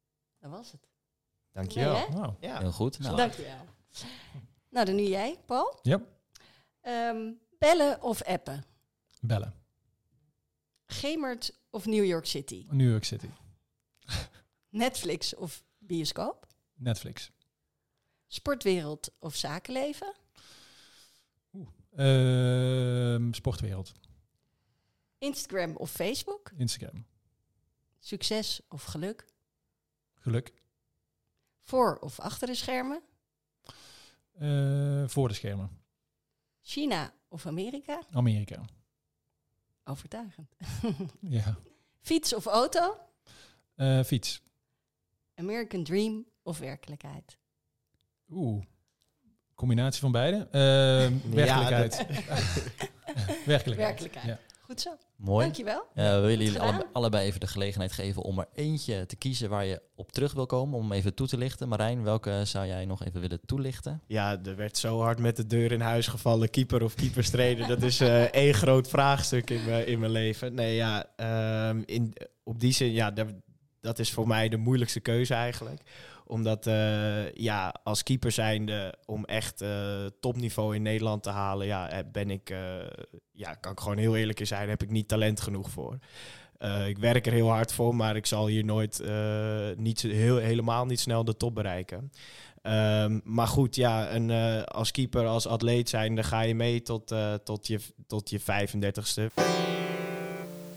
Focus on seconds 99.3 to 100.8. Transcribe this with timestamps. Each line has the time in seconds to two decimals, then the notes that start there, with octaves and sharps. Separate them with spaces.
99.38 D3 E3 F3 F#4 G4 C5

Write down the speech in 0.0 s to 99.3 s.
Dat was het. Dankjewel. Nee? Wauw. Ja. Heel goed. Nou, Dankjewel. Nou, dan nu jij, Paul. Ja, Ehm, bellen of appen? bellen. Gemert of New York City? New York City. Netflix of bioscoop? Netflix. Sportwereld of zakenleven? Ehm, sportwereld. Instagram of Facebook? Instagram. Succes of geluk? Geluk. Voor of achter de schermen? Eh, voor de schermen. China of Amerika? Amerika. Overtuigend. Ja. Fiets of auto? Eh, fiets. American Dream of werkelijkheid? Oeh. Combinatie van beide. Ehm, werkelijkheid. werkelijkheid. Werkelijkheid. Ja. Goed zo. mooi. Dankjewel. Eh, we willen jullie allebei, even de gelegenheid geven om er eentje te kiezen waar je op terug wil komen, om even toe te lichten. Marijn, welke zou jij nog even willen toelichten? Ja, er werd zo hard met de deur in huis gevallen. Keeper of keeperstrainer. Dat is eh één groot vraagstuk in mijn, in mijn leven. Nee, ja, ehm, in, op die zin, ja, dat, dat is voor mij de moeilijkste keuze eigenlijk. Omdat, eh, ja, als keeper zijnde, om echt eh, topniveau in Nederland te halen, ja, eh, ben ik, eh, ja, kan ik gewoon heel eerlijk in zijn, heb ik niet talent genoeg voor. Ik werk er heel hard voor, maar ik zal hier nooit niet, heel, helemaal niet snel de top bereiken. Ehm, maar goed, ja, een, als keeper, als atleet zijn, dan ga je mee tot, tot, je, tot je 35ste,